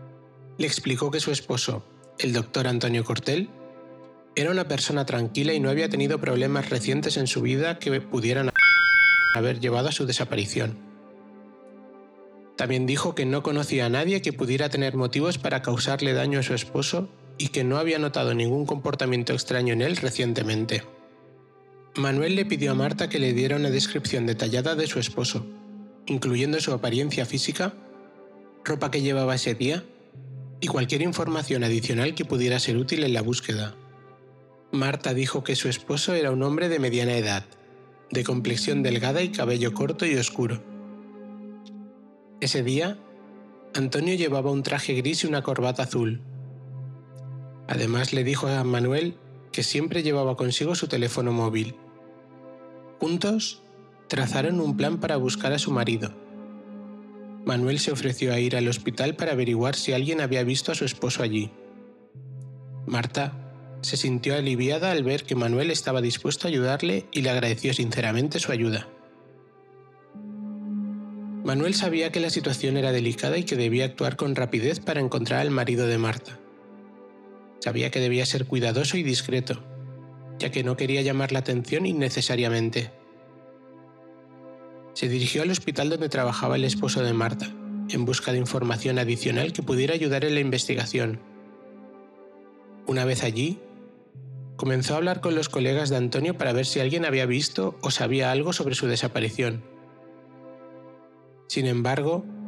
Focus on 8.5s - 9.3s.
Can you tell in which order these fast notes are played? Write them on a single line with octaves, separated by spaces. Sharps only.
G6 C#7 F6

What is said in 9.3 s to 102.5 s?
haber llevado a su desaparición. También dijo que no conocía a nadie que pudiera tener motivos para causarle daño a su esposo y que no había notado ningún comportamiento extraño en él recientemente. Manuel le pidió a Marta que le diera una descripción detallada de su esposo, incluyendo su apariencia física, ropa que llevaba ese día y cualquier información adicional que pudiera ser útil en la búsqueda. Marta dijo que su esposo era un hombre de mediana edad, de complexión delgada y cabello corto y oscuro. Ese día, Antonio llevaba un traje gris y una corbata azul. Además le dijo a Manuel que siempre llevaba consigo su teléfono móvil. Juntos, trazaron un plan para buscar a su marido. Manuel se ofreció a ir al hospital para averiguar si alguien había visto a su esposo allí. Marta se sintió aliviada al ver que Manuel estaba dispuesto a ayudarle y le agradeció sinceramente su ayuda. Manuel sabía que la situación era delicada y que debía actuar con rapidez para encontrar al marido de Marta. Sabía que debía ser cuidadoso y discreto, ya que no quería llamar la atención innecesariamente. Se dirigió al hospital donde trabajaba el esposo de Marta, en busca de información adicional que pudiera ayudar en la investigación. Una vez allí, comenzó a hablar con los colegas de Antonio para ver si alguien había visto o sabía algo sobre su desaparición. Sin embargo,